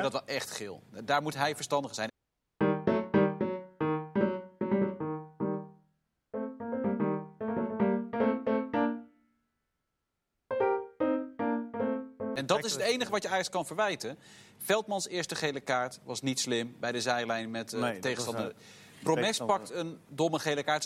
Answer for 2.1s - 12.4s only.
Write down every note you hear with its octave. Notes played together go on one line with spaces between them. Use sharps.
D#3 G3
F#3 A3
D#3 G3
F#3
D#3
G3
F#3
F#3
G3
F#3
D#3
D#3 G3
A3 C4
A#3
C4
G3 A#3
D#3 G3
A3
A#3
F#3 A3
A3
G3 A#3
A#3
A3 C4
A3 C4
A#3 D4
C5
G4 A#4
C4 D#4
A#3 D4
A#3
A3 C4
A3 C4